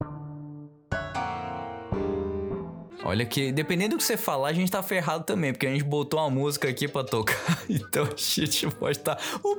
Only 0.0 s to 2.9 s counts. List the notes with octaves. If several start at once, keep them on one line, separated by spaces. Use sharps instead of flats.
D3 D4
F2 D3 C#5 E5 F#6
A2 A#3 C4 F#5
E2 G2 G3 G#3
E3 A3 C4